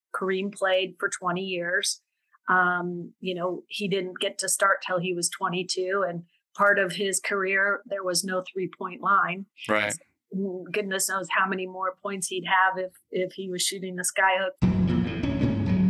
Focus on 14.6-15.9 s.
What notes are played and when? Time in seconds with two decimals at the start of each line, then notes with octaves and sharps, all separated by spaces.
14.62 E1 F2 E3 F#3
14.87 D#1 A#2 E3 F3
15.04 E2 A2
15.23 D1 C#4
15.41 G2 G#3 C#4
15.66 D1 F#3 G#3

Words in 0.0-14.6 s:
Kareem played for 20 years. Um, you know, he didn't get to start till he was 22. And part of his career, there was no three point line. Right. Goodness knows how many more points he'd have if if he was shooting the skyhook